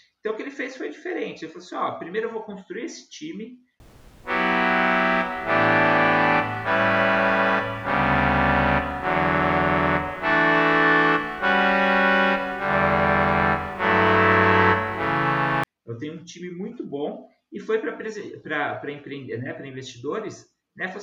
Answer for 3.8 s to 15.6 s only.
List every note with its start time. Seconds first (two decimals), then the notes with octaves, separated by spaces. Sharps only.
4.26 F#3 B3 E4 G4
5.44 A2 E3 B3 D4 G4
6.63 A2 G3 C#4 E4 B4
7.82 D2 C#3 G3 B3
9.01 E2 D3 F#3
10.20 E3 A3 D4 F#4 A4
11.39 G3 C#4 F#4 B4
12.58 E2 D3 G3
13.77 G2 F#3 A3 E4
14.96 C#3 E3 A3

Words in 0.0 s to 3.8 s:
Então, o que ele fez foi diferente. Ele falou assim: ó, primeiro eu vou construir esse time,